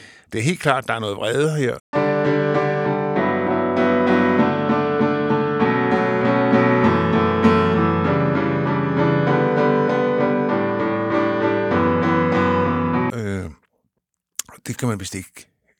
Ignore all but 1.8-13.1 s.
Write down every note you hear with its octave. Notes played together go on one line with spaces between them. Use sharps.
D3 G3 D4
D3 G3 D4
D3 G3 D4
D3 G3 D4
G2 F#3 B3 E4
G2 F#3 B3 E4
G2 F#3 B3 E4
G2 F#3 B3 E4
D3 A3 D4
D3 A3 D4
D3 A3 D4
D3 A3 D4
B2 F#3 A3 C#4
B2 F#3 A3 C#4
B2 F#3 A3 C#4
B2 F#3 A3 C#4
F#2 E3 A3
F#2 E3 A3
F#2 E3 A3
F#2 E3 A3
C#3 E3 G3 D4
C#3 E3 G3 D4
C#3 E3 G3 D4
C#3 E3 G3 D4
D3 G3 B3
D3 G3 B3
D3 G3 B3
D3 G3 B3
A2 G3 D4
A2 G3 D4
A2 G3 D4
A2 G3 D4
F#2 E3 B3
F#2 E3 B3
F#2 E3 B3
F#2 E3 B3
B2 F#3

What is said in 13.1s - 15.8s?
Øh, det kan man vist ikke,